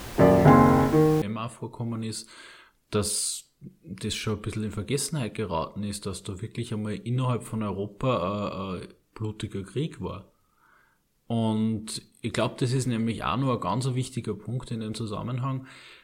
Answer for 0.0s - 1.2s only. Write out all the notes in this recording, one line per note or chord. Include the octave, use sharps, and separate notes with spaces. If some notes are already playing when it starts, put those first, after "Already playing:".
D#1 F#2 D5
F#1 D#2 C4 F5 G#5 C6
D#3